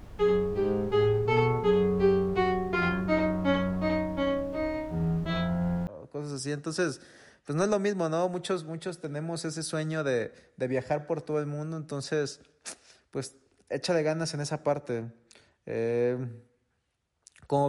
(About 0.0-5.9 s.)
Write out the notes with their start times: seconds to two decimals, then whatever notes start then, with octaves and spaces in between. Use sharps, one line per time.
0.19 F#2 G#4
0.55 G#2 G4
0.91 A2 G#4
1.28 B2 A4
1.64 F#2 G#4
2.00 G4
2.36 F#2 F#4
2.72 F#2 F4
3.08 F#2 D#4
3.45 C#4
3.81 D#4
4.17 C#4
4.53 D#4
4.90 E2
5.26 F2 E4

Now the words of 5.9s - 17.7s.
o cosas así. Entonces, pues no es lo mismo, ¿no? Muchos, muchos tenemos ese sueño de, de viajar por todo el mundo, entonces, pues échale ganas en esa parte. Eh, como